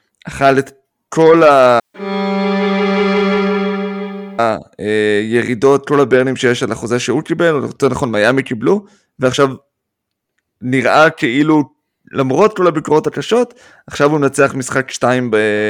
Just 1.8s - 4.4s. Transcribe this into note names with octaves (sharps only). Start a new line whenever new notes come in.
G3 G#4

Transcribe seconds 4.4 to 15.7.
הירידות, כל הברנים שיש על החוזה שהוא קיבל, או יותר נכון מיאמי קיבלו, ועכשיו נראה כאילו למרות כל הביקורות הקשות, עכשיו הוא מנצח משחק 2